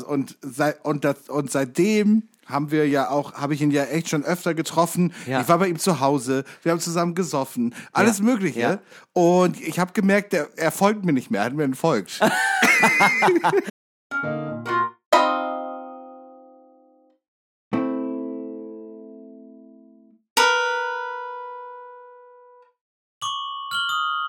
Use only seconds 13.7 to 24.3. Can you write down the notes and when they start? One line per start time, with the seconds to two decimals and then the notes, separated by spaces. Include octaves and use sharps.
14.11 C#4
14.23 D3 A#3 D#4
14.48 A#2
14.65 F4 F#4 A#4
15.13 C4 D#4 F4 D#5 B5
17.73 A3 C4 E4
20.37 A#4 B4
23.22 C#6 D6 F#7
23.71 F6 F#7 G7
23.89 D#6